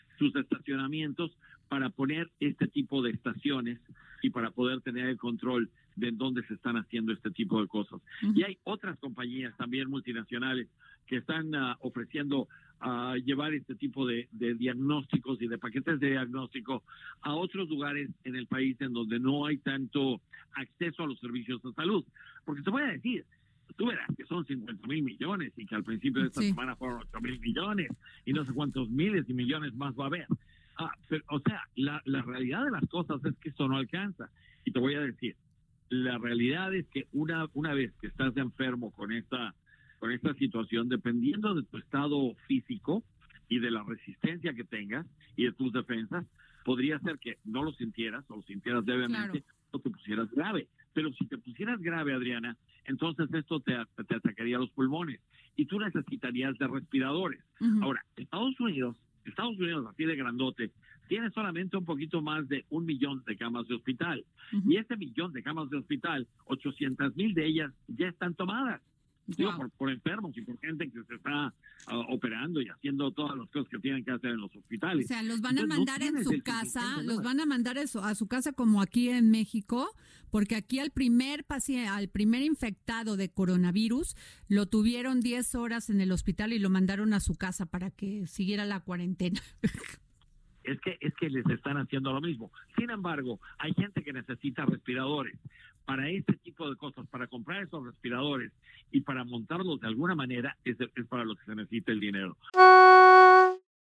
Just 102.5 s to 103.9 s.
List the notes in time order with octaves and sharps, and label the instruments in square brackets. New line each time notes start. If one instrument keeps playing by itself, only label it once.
[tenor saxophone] F#4